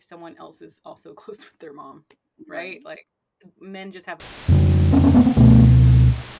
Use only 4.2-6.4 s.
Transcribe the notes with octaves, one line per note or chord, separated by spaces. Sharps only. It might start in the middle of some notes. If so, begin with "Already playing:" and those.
F2 C#3
B3 C#4
B3 C#4
A3 B3
A#3 C4
C#2 B2 A3 B3